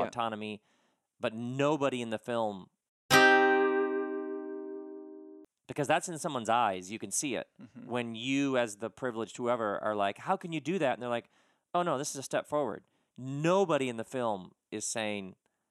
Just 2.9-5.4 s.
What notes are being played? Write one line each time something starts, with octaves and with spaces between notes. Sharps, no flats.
C4 D#4 G4